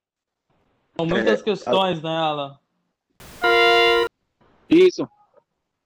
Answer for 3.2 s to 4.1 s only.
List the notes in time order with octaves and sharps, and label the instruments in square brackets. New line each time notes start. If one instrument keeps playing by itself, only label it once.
[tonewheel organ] F4 A#4 B5 [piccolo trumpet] F5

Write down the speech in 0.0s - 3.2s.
São muitas é, questões, a... né, Alan?